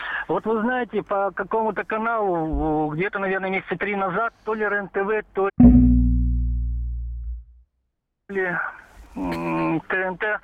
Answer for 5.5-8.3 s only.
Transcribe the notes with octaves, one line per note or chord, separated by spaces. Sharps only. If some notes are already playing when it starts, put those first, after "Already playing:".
A#1 B3